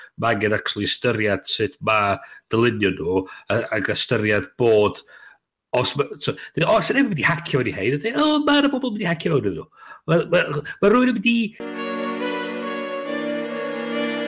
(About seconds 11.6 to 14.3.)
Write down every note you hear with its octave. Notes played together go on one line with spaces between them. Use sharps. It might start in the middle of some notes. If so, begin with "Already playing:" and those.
Already playing: F#3 A#3 D4
C#5
B4
C#5
E3 A#3 D4 D5
C#5
D5